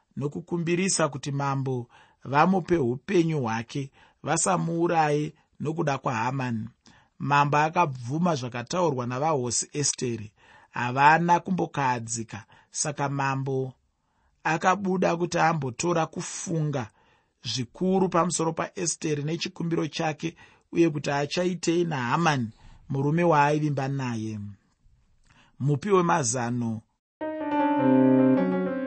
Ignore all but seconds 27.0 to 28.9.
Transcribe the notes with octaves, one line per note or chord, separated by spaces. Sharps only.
D#4
D4
D4
C#4
C3 C4
C4
F#3 C#4
C#4
C4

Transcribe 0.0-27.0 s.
nokukumbirisa kuti mambo vamupe upenyu hwake vasamuuraye nokuda kwahamani mambo akabvuma zvakataurwa navahosi esteri havana kumbokahadzika. Saka mambo akabuda kuti ambotora kufunga zvikuru pamusoro paesteri nechikumbiro chake uye kuti achaitei nahamani murume waaivimba naye. Mupi wemazano